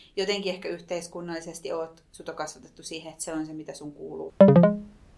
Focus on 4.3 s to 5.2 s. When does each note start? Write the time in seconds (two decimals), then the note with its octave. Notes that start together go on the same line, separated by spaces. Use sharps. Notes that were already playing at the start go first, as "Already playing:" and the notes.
4.41 G3
4.48 C#3
4.56 F3
4.63 G#3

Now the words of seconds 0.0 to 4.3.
jotenkin ehkä yhteiskunnallisesti oot, sut on kasvatettu siihen, että se on se, mitä sun kuuluu